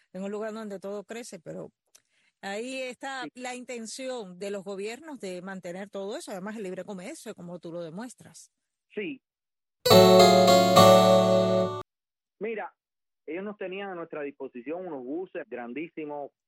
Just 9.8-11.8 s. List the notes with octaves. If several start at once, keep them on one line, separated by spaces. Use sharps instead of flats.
B4
A2 F#3 F#4 A4
F4 G#4
C#4 F4
A2 F#3 D4 F#4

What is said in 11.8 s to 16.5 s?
Mira, ellos nos tenían a nuestra disposición unos buses grandísimos